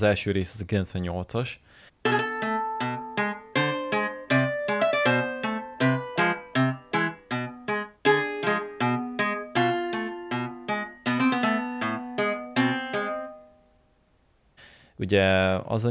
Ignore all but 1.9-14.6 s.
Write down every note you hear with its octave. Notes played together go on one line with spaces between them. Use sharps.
B2 A4
G#4
A4
A3
B2
G#3
D3 C5
G#3
C3 D5
G#3
E5
D5
B2 C5
A3
C3 B4
F3 G#3
C3
E3 G#3
B2
G#3
D3 G#4
F3 G#3
B2
G#3
B2 F4
A3
B2
G#3
B2 B3
C4
B3
A3
A2
G#3
B2 C4
G#3